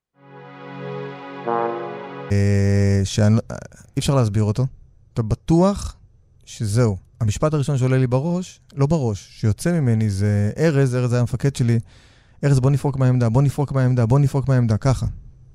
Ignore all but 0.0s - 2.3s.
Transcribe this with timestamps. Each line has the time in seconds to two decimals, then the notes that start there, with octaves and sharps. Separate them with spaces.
0.13 C#3 F#3 C#4 G#4 B4
1.46 A#2